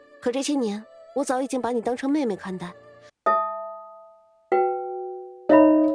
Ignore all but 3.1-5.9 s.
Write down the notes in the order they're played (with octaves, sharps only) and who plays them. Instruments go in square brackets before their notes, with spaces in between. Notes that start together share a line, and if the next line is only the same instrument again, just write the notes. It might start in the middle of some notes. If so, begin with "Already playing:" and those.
[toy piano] E5 A5 D#6
F#4 B4 G5
[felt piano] D#4 [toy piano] C#5 E5 B5